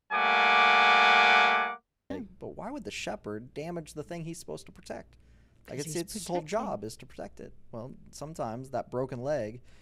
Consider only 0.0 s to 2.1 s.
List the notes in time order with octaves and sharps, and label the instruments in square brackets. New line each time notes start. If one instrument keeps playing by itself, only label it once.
[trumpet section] G3 A3 A#3 F#5 G#5 D6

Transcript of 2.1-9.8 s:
like, but why would the shepherd damage the thing he's supposed to protect? Like it's its whole job is to protect it. Well, sometimes that broken leg,